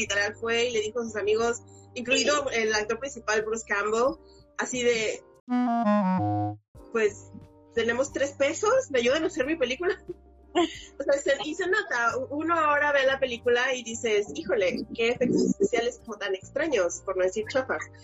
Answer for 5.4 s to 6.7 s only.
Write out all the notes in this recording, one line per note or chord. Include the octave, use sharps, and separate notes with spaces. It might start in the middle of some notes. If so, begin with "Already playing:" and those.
B3
A#3
G#3
F#3
G#2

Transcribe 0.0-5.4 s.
literal fue y le dijo a sus amigos, incluido el actor principal Bruce Campbell, así de,